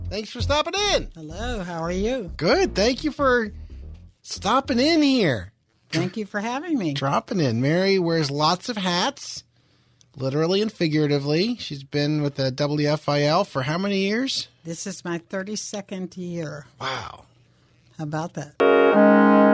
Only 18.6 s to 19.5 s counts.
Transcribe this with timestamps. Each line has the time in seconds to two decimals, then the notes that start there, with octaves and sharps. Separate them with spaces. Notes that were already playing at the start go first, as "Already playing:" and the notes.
Already playing: C#3 G#3 C#4 F#4 A#4
18.91 G#2 D#3 G#3 C#4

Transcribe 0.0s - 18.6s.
Thanks for stopping in. Hello, how are you? Good. Thank you for stopping in here. Thank you for having me. Dropping in. Mary wears lots of hats, literally and figuratively. She's been with the WFIL for how many years? This is my 32nd year. Wow. How about that?